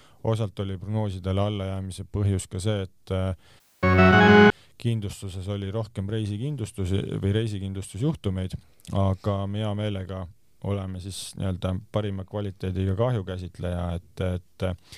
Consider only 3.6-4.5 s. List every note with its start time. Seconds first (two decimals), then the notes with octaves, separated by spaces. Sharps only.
3.83 F#2 C#5
3.98 F#3 E5
4.13 G#2 F#5
4.20 G#5
4.28 G#3 F#5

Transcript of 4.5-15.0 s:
kindlustuses oli rohkem reisikindlustusi või reisikindlustusjuhtumeid, aga me hea meelega oleme siis nii-öelda parima kvaliteediga kahjukäsitleja, et, et